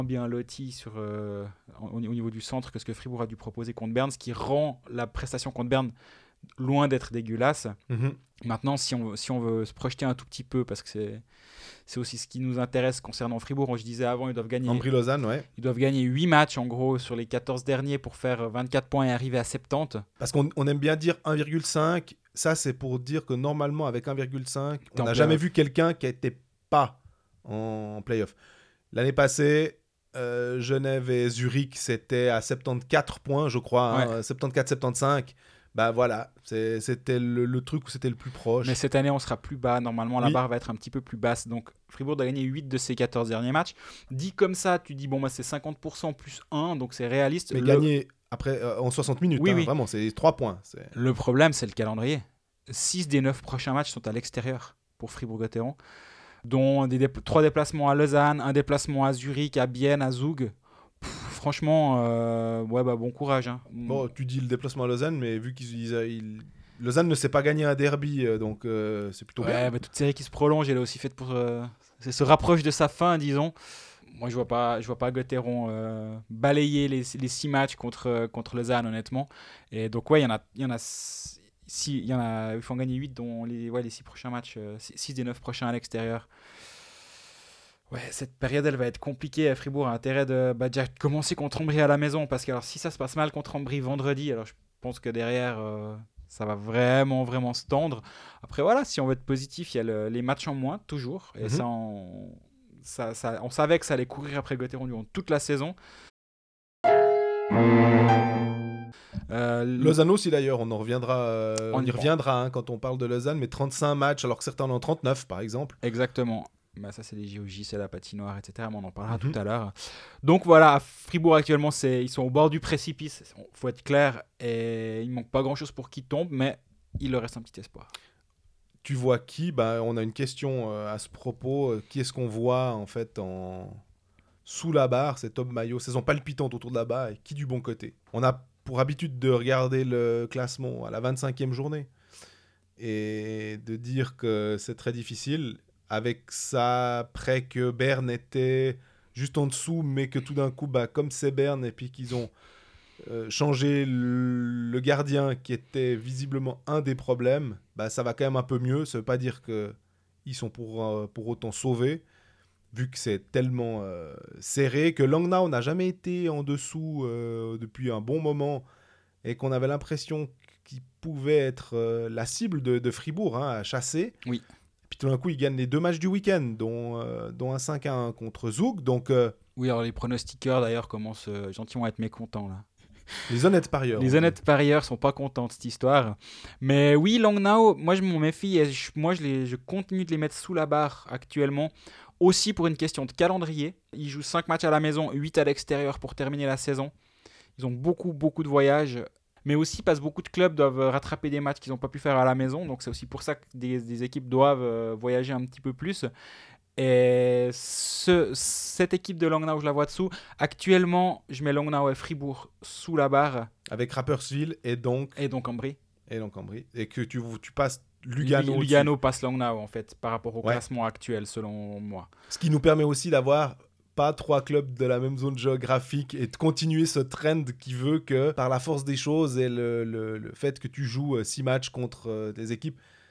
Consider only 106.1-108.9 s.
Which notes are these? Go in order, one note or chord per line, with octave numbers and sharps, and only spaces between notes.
G#4 E5 F5
A#2 B3 A4
G5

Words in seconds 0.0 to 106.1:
bien lotis sur, euh, au, au niveau du centre que ce que Fribourg a dû proposer contre Berne, ce qui rend la prestation contre Berne loin d'être dégueulasse. Mhm. Maintenant, si on, veut- si on veut se projeter un tout petit peu, parce que c'est, c'est aussi ce qui nous intéresse concernant Fribourg, je disais avant, ils doivent gagner, Ambry Lausanne, ouais. ils doivent gagner 8 matchs en gros sur les 14 derniers pour faire 24 points et arriver à 70. Parce qu'on on aime bien dire 1,5. Ça, c'est pour dire que normalement, avec 1,5, T'es on n'a jamais vu quelqu'un qui n'était pas en playoff. L'année passée, euh, Genève et Zurich, c'était à 74 points, je crois. hein, 74-75. Bah voilà, c'était le, le truc où c'était le plus proche. Mais cette année, on sera plus bas. Normalement, la Oui. barre va être un petit peu plus basse. Donc, Fribourg doit gagner 8 de ses 14 derniers matchs. Dit comme ça, tu dis, bon, bah, c'est 50% plus 1, donc c'est réaliste. Mais Le- gagner après, euh, en 60 minutes, Oui, hein, oui. vraiment, c'est 3 points. Le problème, c'est le calendrier. 6 des 9 prochains matchs sont à l'extérieur pour Fribourg-Gotteron, dont des dép- 3 déplacements à Lausanne, un déplacement à Zurich, à Bienne, à Zug. Pff, franchement, euh, ouais, bah, bon courage. hein. Bon, tu dis le déplacement à Lausanne, mais vu qu'ils ils- ils- Lausanne ne sait pas gagner un derby, euh, donc euh, c'est plutôt Ouais, bien. bah, toute série qui se prolonge, elle est aussi faite pour se rapproche de sa fin, disons. Moi, je vois pas, je vois pas Gotteron euh, balayer les, les six matchs contre euh, contre Lausanne, honnêtement. Et donc ouais, il y en a, il y en a six, il y en a, il faut en gagner 8 dont les ouais les six prochains matchs, 6 des 9 prochains à l'extérieur. Ouais, cette période, elle va être compliquée. À Fribourg a intérêt de bah, déjà commencer contre Ambry à la maison. Parce que alors, si ça se passe mal contre Ambry vendredi, alors je pense que derrière, euh, ça va vraiment, vraiment se tendre. Après, voilà, si on veut être positif, il y a le- les matchs en moins, toujours. Et Mhm. ça, on, ça, ça- on savait que ça allait courir après Gotteron durant toute la saison.